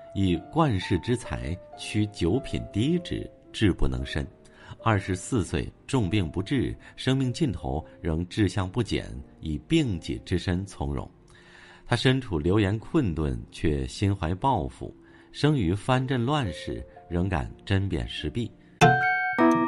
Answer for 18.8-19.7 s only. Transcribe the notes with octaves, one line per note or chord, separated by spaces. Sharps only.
F4 A4 F#5 G6
F6 G6 C#7
B3 E4 A#5 D6 A#6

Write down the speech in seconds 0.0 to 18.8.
以冠世之才取九品低职，志不能伸。二十四岁重病不治，生命尽头仍志向不减，以病己之身从容。他身处流言困顿，却心怀抱负；生于藩镇乱世，仍敢针砭时弊。